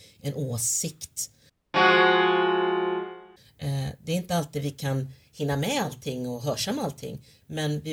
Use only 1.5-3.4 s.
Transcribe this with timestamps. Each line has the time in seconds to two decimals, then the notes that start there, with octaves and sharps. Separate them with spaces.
1.74 F3 G#3 F#4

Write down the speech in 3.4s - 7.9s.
Eh, det är inte alltid vi kan hinna med allting och hörsamma allting, men vi